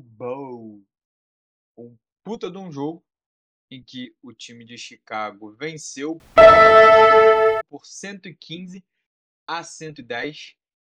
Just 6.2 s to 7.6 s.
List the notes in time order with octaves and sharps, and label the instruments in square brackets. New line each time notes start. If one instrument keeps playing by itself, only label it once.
[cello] A4 [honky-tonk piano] E5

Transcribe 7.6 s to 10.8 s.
por 115 a 110